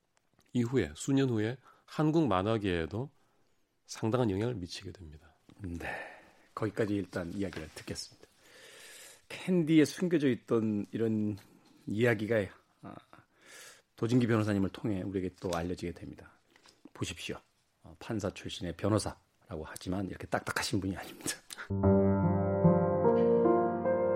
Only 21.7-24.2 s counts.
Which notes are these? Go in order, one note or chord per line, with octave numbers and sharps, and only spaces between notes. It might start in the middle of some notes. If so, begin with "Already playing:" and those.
Already playing: G2
G2
F3
F3
A#3
F4
C5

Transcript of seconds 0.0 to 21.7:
이후에 수년 후에 한국 만화계에도 상당한 영향을 미치게 됩니다. 네. 거기까지 일단 이야기를 듣겠습니다. 캔디에 숨겨져 있던 이런 이야기가 아, 도진기 변호사님을 통해 우리에게 또 알려지게 됩니다. 보십시오. 어, 판사 출신의 변호사라고 하지만 이렇게 딱딱하신 분이 아닙니다.